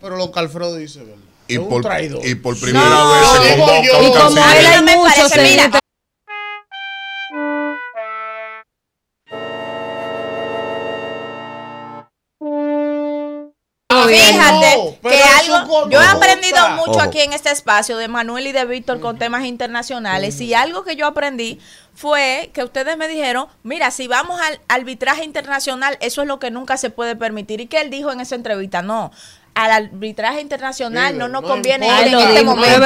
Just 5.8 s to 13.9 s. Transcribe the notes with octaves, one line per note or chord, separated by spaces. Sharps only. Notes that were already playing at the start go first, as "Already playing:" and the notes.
G#4
G5
D4 B4
A3 E5
F#2 A#2 D3 A4 E5 A#5
D4